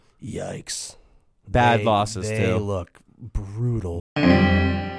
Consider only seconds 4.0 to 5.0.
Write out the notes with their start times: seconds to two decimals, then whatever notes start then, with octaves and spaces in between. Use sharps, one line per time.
4.17 D3
4.23 F2
4.30 G3